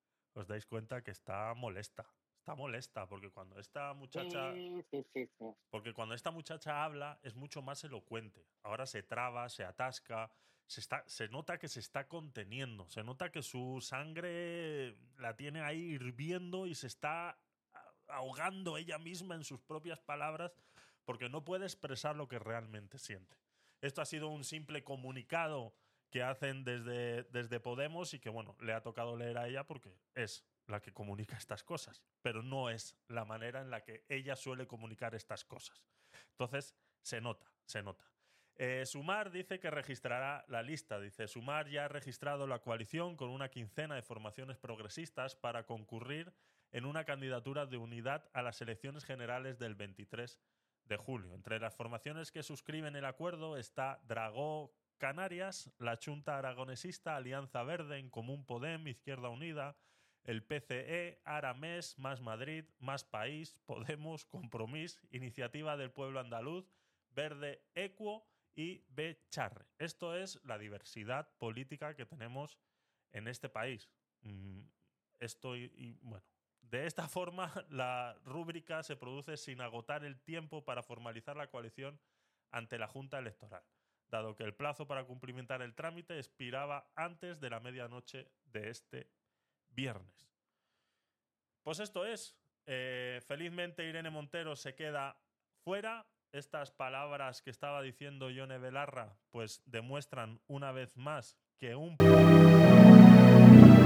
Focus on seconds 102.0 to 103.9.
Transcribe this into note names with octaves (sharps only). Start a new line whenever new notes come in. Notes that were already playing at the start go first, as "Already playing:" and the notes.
Already playing: G2 E3 G3 D#5
B2 F#3 A3
F#2 D#3 G3 E5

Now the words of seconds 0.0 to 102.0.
Os dais cuenta que está molesta. Está molesta porque cuando esta muchacha. Porque cuando esta muchacha habla es mucho más elocuente. Ahora se traba, se atasca, se, está, se nota que se está conteniendo. Se nota que su sangre la tiene ahí hirviendo y se está ahogando ella misma en sus propias palabras porque no puede expresar lo que realmente siente. Esto ha sido un simple comunicado que hacen desde, desde Podemos y que, bueno, le ha tocado leer a ella porque es la que comunica estas cosas, pero no es la manera en la que ella suele comunicar estas cosas. Entonces, se nota, se nota. Eh, Sumar dice que registrará la lista. Dice, Sumar ya ha registrado la coalición con una quincena de formaciones progresistas para concurrir en una candidatura de unidad a las elecciones generales del 23 de julio. Entre las formaciones que suscriben el acuerdo está Dragó Canarias, la Junta Aragonesista, Alianza Verde, En Común Podem, Izquierda Unida, el PCE, Aramés, Más Madrid, Más País, Podemos, Compromís, Iniciativa del Pueblo Andaluz, Verde Equo y Becharre. Esto es la diversidad política que tenemos en este país. Mm, esto y, bueno, de esta forma la rúbrica se produce sin agotar el tiempo para formalizar la coalición ante la Junta Electoral, dado que el plazo para cumplimentar el trámite expiraba antes de la medianoche de este viernes. Pues esto es. Eh, felizmente Irene Montero se queda fuera estas palabras que estaba diciendo Yone Belarra, pues demuestran una vez más que un